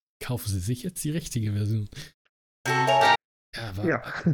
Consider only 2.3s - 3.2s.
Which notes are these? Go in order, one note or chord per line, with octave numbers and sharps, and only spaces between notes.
C3 F#4 A4
A#4 C#5 E5 G#5 F7
A2 D#4 G4 A#4 A#5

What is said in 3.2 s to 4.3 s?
Ja, aber, ja.